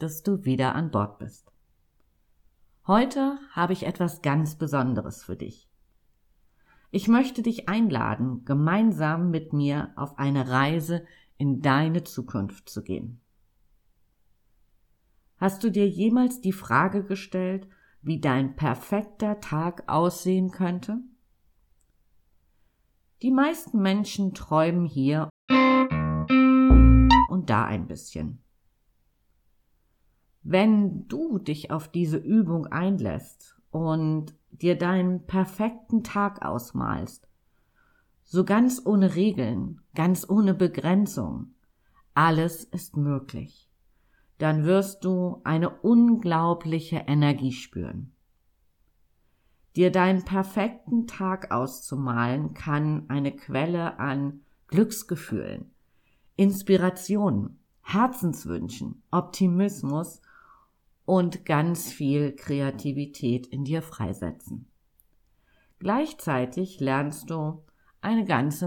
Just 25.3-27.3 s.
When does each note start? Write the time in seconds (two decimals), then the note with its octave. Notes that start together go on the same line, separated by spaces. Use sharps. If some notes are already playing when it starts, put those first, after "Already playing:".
25.50 C4 D4 C5
25.91 D#2
26.30 C4
26.70 A#1
27.10 A#5 B5